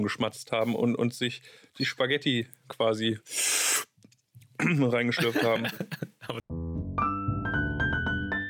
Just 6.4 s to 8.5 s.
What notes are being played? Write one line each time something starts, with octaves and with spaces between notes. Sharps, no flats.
E2
F#1
D6
G2 E6
A1
G6
D2 F#6
E1 G6
F#6
G2 F#6
A6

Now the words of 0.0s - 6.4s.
geschmatzt haben und, und sich die Spaghetti quasi reingeschlürft haben. Aber